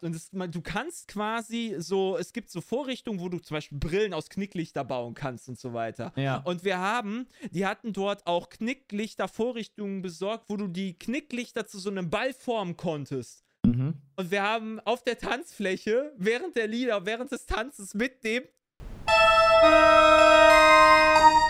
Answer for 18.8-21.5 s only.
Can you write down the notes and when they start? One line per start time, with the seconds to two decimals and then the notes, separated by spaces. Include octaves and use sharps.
19.08 E5 A5
19.63 D#4 D#6
20.18 E5
20.50 C6
21.15 A#5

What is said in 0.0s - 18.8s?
Und es, man, du kannst quasi so, es gibt so Vorrichtungen, wo du zum Beispiel Brillen aus Knicklichter bauen kannst und so weiter. Ja. Und wir haben, die hatten dort auch Knicklichter-Vorrichtungen besorgt, wo du die Knicklichter zu so einem Ball formen konntest. Mhm. Und wir haben auf der Tanzfläche während der Lieder, während des Tanzes mit dem